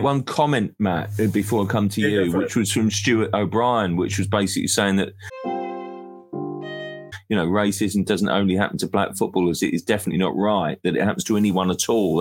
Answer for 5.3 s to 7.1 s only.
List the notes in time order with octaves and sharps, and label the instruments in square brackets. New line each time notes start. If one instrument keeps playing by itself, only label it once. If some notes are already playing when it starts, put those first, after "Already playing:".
Already playing: [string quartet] C5
[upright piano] G3 C4 F4 A#4 F5
D3 G3 D4 F4
[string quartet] D#5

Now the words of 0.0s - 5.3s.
one comment, Matt, before I come to yeah, you, which was from Stuart O'Brien, which was basically saying that,